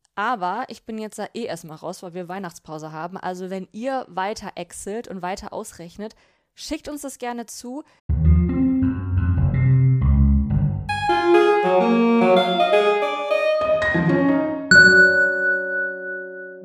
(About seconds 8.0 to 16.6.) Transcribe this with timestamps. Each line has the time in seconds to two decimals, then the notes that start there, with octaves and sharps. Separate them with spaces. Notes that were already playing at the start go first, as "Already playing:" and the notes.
8.09 D#2
8.24 F3
8.49 C4
8.82 F#2
9.17 F2
9.37 F#1
9.54 C3
10.01 C#2
10.50 G1
10.89 G#5
11.09 F4
11.34 G#4
11.64 F#3
11.81 A#3
12.21 F#3
12.36 F5
12.60 D#5
12.73 G#4
13.02 D5
13.31 D#5
13.61 D#5
13.82 A#6
13.94 F3
14.09 C#4
14.29 D#4
14.71 F#3 D5 F#6